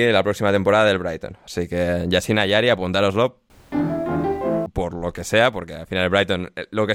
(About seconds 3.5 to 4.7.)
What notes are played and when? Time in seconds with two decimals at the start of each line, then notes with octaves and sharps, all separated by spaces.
3.72 E1 E2 D3 D4
3.89 E4
4.06 E1 E2 D3 F4
4.24 G4
4.41 C5
4.43 E3 A3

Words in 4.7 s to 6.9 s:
por lo que sea, porque al final el Brighton, eh, lo que